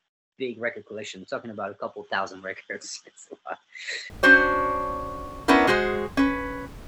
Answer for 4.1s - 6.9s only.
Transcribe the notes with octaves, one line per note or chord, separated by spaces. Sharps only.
C#4 D4 F#4 C5 C#5
B3 C#4 D4 E4 A#4
G#3 F#4 G#4 C5
C#4 B4